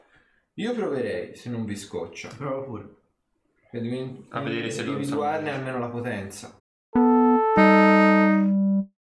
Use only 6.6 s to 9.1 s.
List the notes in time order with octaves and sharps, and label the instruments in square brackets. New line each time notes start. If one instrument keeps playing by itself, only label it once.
[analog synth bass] B3 [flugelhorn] A4
[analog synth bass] G3 [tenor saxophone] D#4